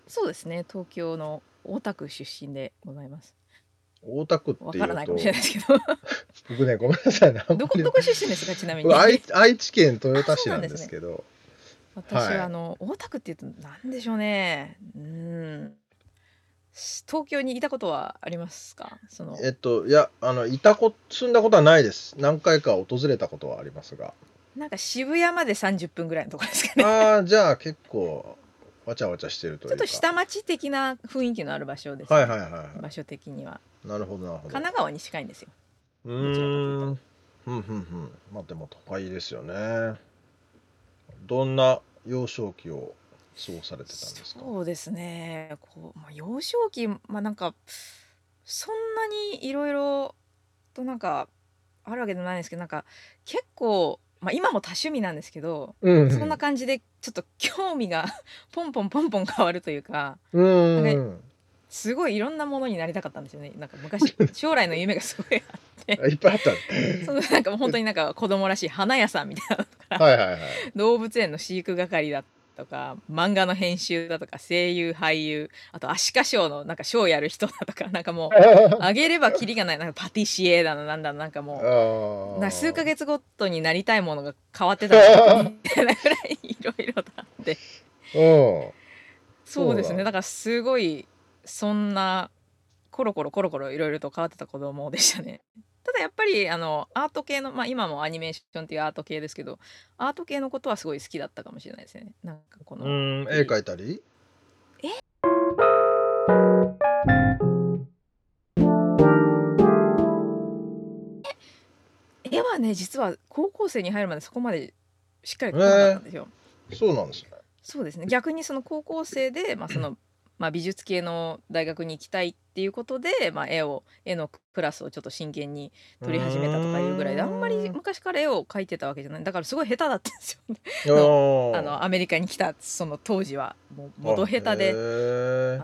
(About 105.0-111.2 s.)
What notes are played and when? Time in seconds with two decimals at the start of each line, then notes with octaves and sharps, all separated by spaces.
105.24 E4 F4 C#5 C6
105.58 G#4 A#4 C5 E5 D#6 E6
106.28 F#3 F#4 G#4 A#4 B4 D#5
106.81 D5 G#5
107.05 G#1 G2 A#2 C4 F5 A6
107.40 C3 F3 G#4
108.57 F3 A3 D4
108.98 D#3 D4 G4 A#4
109.58 G3 A3 F4 G4 G#4
109.98 E4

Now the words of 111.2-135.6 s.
絵はね実は高校生に入るまでそこまでしっかり描かなかったんですよ、そうなんですね。そうですね。逆にその高校生で、まあそのまあ、美術系の大学に行きたいっていうことで、まあ、絵を絵のクラスをちょっと真剣に取り始めたとかいうぐらいであんまり昔から絵を描いてたわけじゃない。だからすごい下手だったんですよあー。あのアメリカに来たその当時は。もう元下手でー。